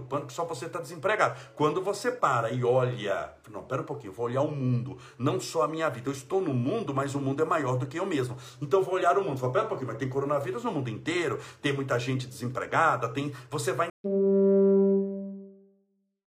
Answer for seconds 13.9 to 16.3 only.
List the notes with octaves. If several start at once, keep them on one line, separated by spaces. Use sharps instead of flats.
G3